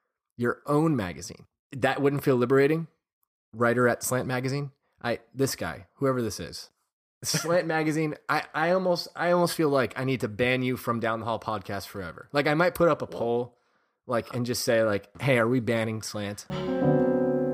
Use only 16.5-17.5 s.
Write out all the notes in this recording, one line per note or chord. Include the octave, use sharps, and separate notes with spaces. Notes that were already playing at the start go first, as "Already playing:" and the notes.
Already playing: D2 F#3
C4
D3 F#3 B3